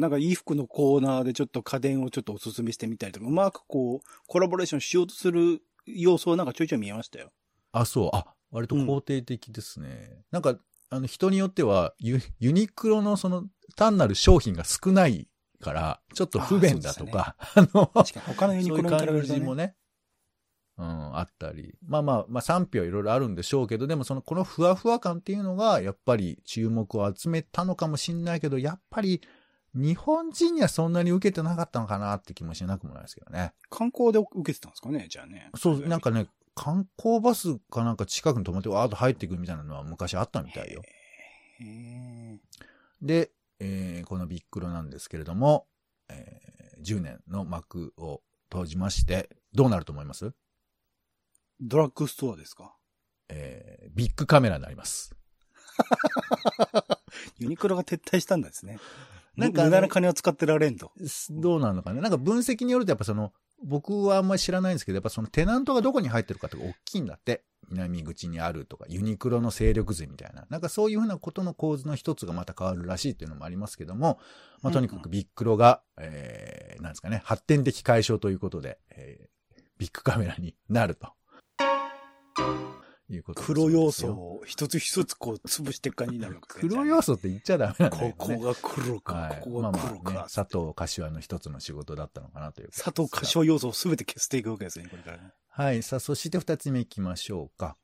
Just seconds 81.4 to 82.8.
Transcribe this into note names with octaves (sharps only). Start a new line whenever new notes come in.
C#4 A#5
C2 D#4 B5 D6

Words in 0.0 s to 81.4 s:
なんか衣服のコーナーでちょっと家電をちょっとおすすめしてみたりとか、うまくこう、コラボレーションしようとする要素はなんかちょいちょい見えましたよ。あ、そう。あ、割と肯定的ですね。なんか、あの、人によってはユ、ユニクロのその、単なる商品が少ないから、ちょっと不便だとか、あ,、の、確かに他のユニそういうクロに比べるとね。感じもね、うん、あったり。まあまあ、まあ賛否はいろいろあるんでしょうけど、でもその、このふわふわ感っていうのが、やっぱり注目を集めたのかもしんないけど、やっぱり、日本人にはそんなに受けてなかったのかなって気もしなくもないですけどね。観光で受けてたんですかねじゃあね。そう、なんかね、観光バスかなんか近くに止まって、わーっと入っていくみたいなのは昔あったみたいよ。で、えーこのビックロなんですけれども、えー10年の幕を閉じまして、どうなると思います？ドラッグストアですか？えービッグカメラになります。ユニクロが撤退したんですね。なんんか無駄な金を使ってられんと。すどうなのかななんか分析によるとやっぱその、僕はあんまり知らないんですけど、やっぱそのテナントがどこに入ってるかとか大きいんだって。南口にあるとか、ユニクロの勢力図みたいな。なんかそういうふうなことの構図の一つがまた変わるらしいっていうのもありますけども、まあとにかくビックロが、えー、なんですかね、発展的解消ということで、えー、ビッグカメラになると